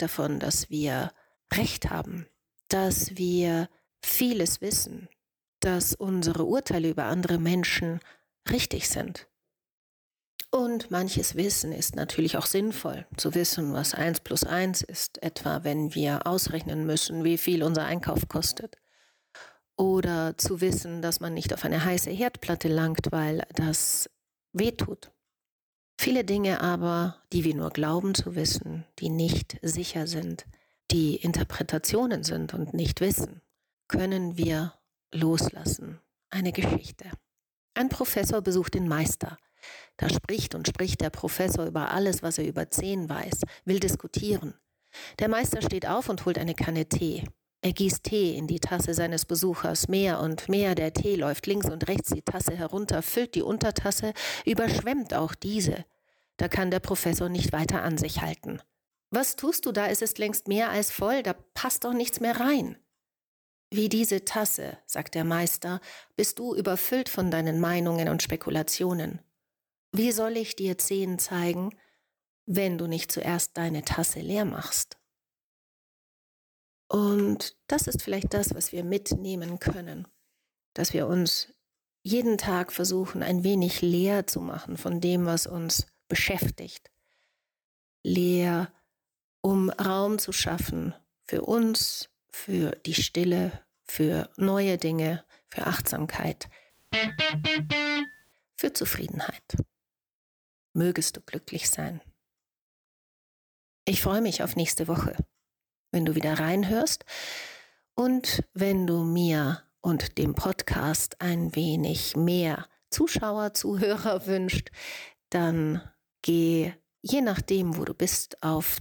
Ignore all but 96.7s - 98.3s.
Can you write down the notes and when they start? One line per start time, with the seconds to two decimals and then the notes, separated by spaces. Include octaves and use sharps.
96.93 A3
97.19 D#4
97.45 D#4
97.71 D4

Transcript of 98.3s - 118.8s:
für Zufriedenheit. Mögest du glücklich sein. Ich freue mich auf nächste Woche, wenn du wieder reinhörst und wenn du mir und dem Podcast ein wenig mehr Zuschauer, Zuhörer wünscht, dann geh je nachdem, wo du bist, auf